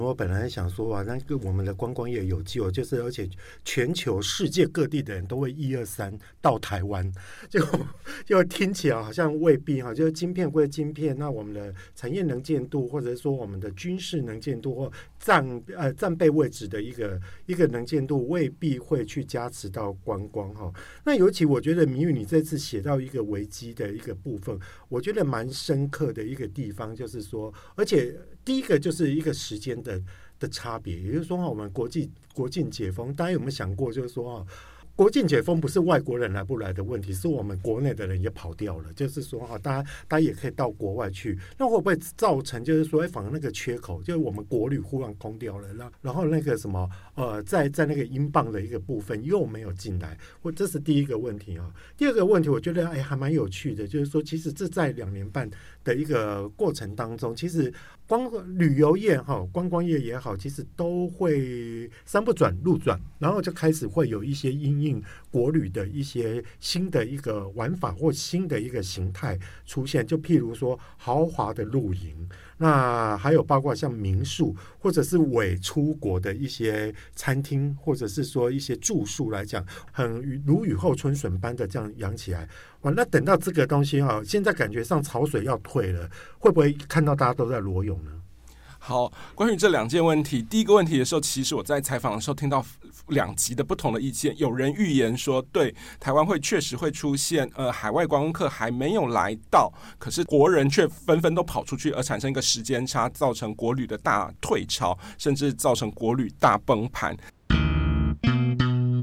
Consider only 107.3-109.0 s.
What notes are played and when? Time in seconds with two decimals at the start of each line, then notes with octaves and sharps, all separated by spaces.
107.50 A1 D2 D#3
108.24 B2 A#3
108.59 B2